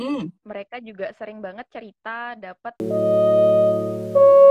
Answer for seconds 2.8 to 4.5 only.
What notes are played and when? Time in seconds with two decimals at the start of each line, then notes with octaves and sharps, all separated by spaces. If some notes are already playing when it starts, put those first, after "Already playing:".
Already playing: A2 F#3
2.89 D#5
4.13 C#5